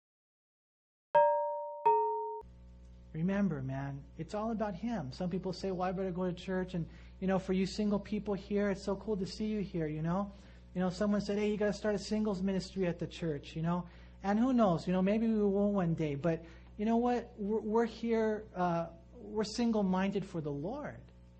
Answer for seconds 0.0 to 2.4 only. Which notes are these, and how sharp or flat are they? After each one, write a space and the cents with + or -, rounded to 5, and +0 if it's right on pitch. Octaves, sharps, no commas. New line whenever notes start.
D5 +0 A#5 +0
A4 -45 A#5 -15